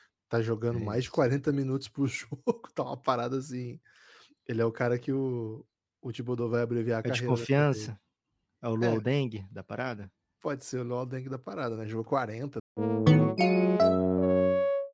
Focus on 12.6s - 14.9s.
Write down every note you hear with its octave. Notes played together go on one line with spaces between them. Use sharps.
A2 A#3
D#3 F#3 B3 C#6
F#3 G#3 F4 C#7 D#7
F#2 E5
C#5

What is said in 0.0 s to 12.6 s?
Tá jogando É mais de isso. 40 minutos por jogo, tá uma parada assim. Ele é o cara que o, o Thibodeau vai abreviar a É de carreira. né, confiança? É o É. Low Deng da parada? Pode ser o Léo Deng da parada, né? Jogou 40